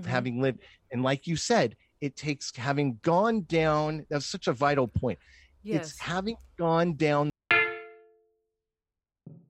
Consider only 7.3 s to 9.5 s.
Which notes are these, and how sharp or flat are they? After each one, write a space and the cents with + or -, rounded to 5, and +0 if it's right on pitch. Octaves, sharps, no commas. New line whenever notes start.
F4 -20 A4 +0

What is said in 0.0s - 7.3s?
Mhm. having lived. And like you said, it takes having gone down. That's such a vital point. Yes. It's having gone down